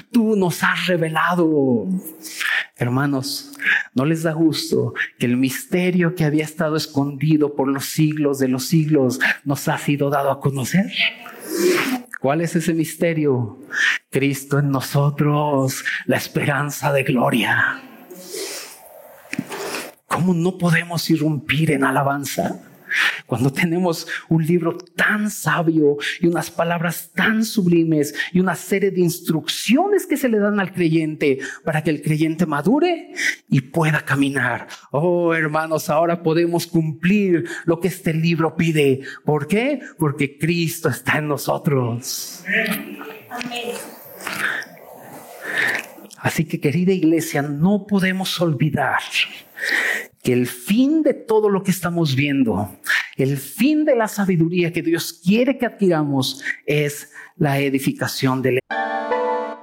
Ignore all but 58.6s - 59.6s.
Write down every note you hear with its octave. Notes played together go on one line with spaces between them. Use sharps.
A3 A#3 D4 G5 G#6 A6
B4 A5 B5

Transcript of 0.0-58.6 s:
tú nos has revelado. Hermanos, ¿no les da gusto que el misterio que había estado escondido por los siglos de los siglos nos ha sido dado a conocer? ¿Cuál es ese misterio? Cristo en nosotros, la esperanza de gloria. ¿Cómo no podemos irrumpir en alabanza? Cuando tenemos un libro tan sabio y unas palabras tan sublimes y una serie de instrucciones que se le dan al creyente para que el creyente madure y pueda caminar. Oh, hermanos, ahora podemos cumplir lo que este libro pide. ¿Por qué? Porque Cristo está en nosotros. Así que querida iglesia, no podemos olvidar que el fin de todo lo que estamos viendo, el fin de la sabiduría que Dios quiere que adquiramos es la edificación de la